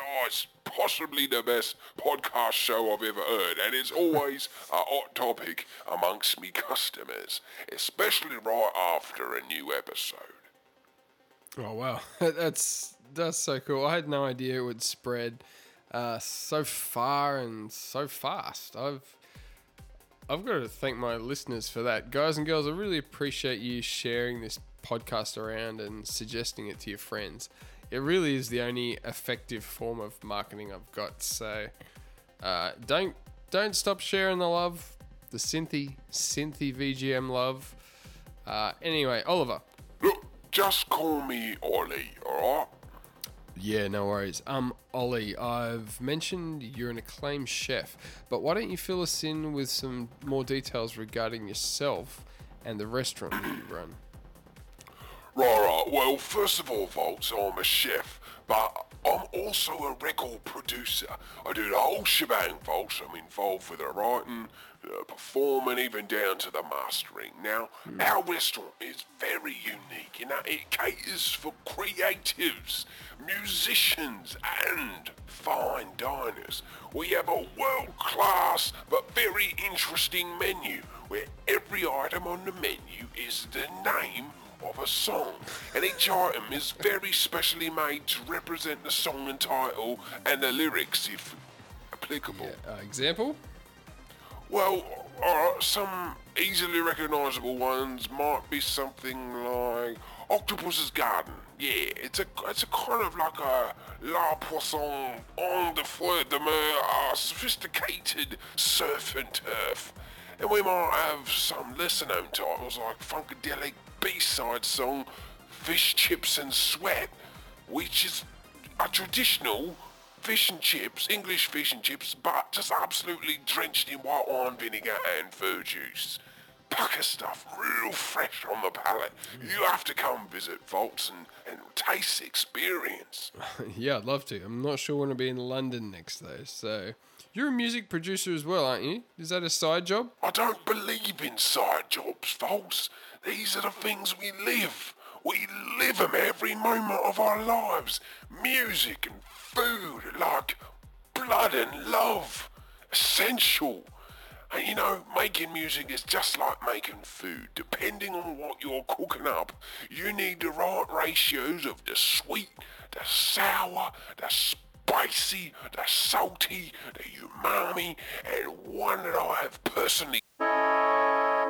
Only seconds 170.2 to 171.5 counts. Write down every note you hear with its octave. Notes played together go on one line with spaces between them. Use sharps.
C#4 E4 A4 C#5 D#5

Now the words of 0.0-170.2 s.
Oh, it's possibly the best podcast show I've ever heard, and it's always a hot topic amongst me customers, especially right after a new episode. Oh wow, that's that's so cool. I had no idea it would spread uh, so far and so fast. I've I've got to thank my listeners for that, guys and girls. I really appreciate you sharing this podcast around and suggesting it to your friends. It really is the only effective form of marketing I've got. So uh, don't don't stop sharing the love, the synthy synthy VGM love. Uh, anyway, Oliver. Look, just call me Ollie, alright? Yeah, no worries. Um, Ollie, I've mentioned you're an acclaimed chef, but why don't you fill us in with some more details regarding yourself and the restaurant that you run? Right, right. Well, first of all, Volts, I'm a chef, but I'm also a record producer. I do the whole shebang, folks. I'm involved with the writing, uh, performing, even down to the mastering. Now, our restaurant is very unique in that it caters for creatives, musicians, and fine diners. We have a world-class but very interesting menu where every item on the menu is the name of a song, and each item is very specially made to represent the song and title and the lyrics, if applicable. Uh, example? Well, uh, some easily recognisable ones might be something like Octopus's Garden. Yeah, it's a it's a kind of like a La Poisson on the feu de mer, uh, sophisticated surf and turf. And we might have some lesser known titles like Funkadelic B-side song Fish, Chips and Sweat, which is a traditional fish and chips, English fish and chips, but just absolutely drenched in white wine vinegar and fur juice. pucker stuff, real fresh on the palate. You have to come visit Vaults and, and taste experience. yeah, I'd love to. I'm not sure when I'll be in London next though. So you're a music producer as well, aren't you? Is that a side job? I don't believe in side jobs, Vaults. These are the things we live. We live them every moment of our lives. Music and food, like blood and love. Essential. And you know, making music is just like making food. Depending on what you're cooking up, you need the right ratios of the sweet, the sour, the spicy, the spicy, the salty, the umami, and one that I have personally